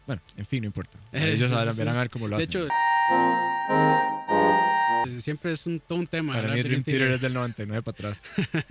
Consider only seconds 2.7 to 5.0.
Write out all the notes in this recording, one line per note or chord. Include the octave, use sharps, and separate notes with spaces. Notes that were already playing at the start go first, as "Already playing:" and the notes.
Already playing: G5 A#5
A#2 F3 C4
D#2 D#3 G#3 C4 G5 A#5
G2 F3 G#3 G5 A#5
A#2